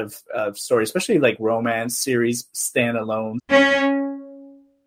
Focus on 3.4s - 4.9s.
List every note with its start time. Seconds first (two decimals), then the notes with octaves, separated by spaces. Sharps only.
3.51 C#4